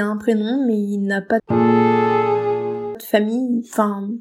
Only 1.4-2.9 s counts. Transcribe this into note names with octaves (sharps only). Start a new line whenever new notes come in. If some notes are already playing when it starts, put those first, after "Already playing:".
A#2 G#4 A4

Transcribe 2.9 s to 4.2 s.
de famille. Enfin